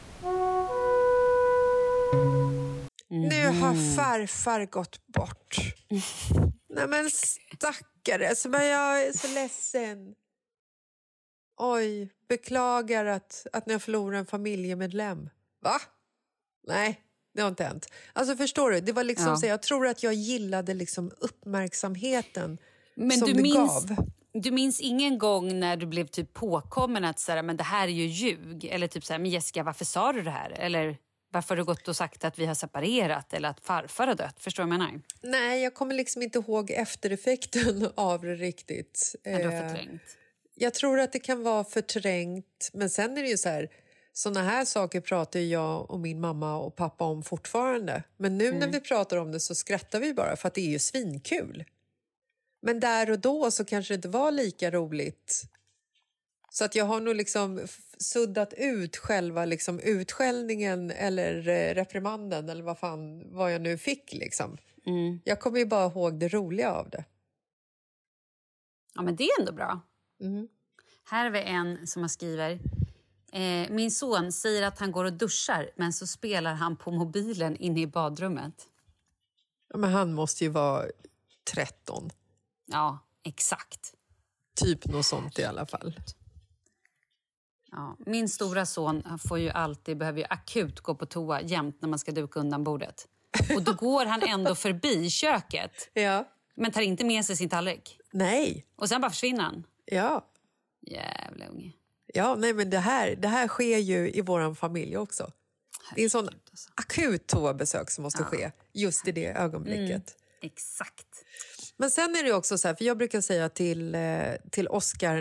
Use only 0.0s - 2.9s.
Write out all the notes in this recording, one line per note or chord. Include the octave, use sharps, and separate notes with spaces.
F#4
B4
C#3